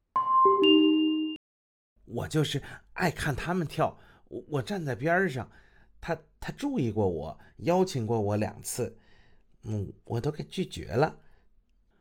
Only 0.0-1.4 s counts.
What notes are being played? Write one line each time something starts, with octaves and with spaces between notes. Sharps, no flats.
C6
G4
D#4 F7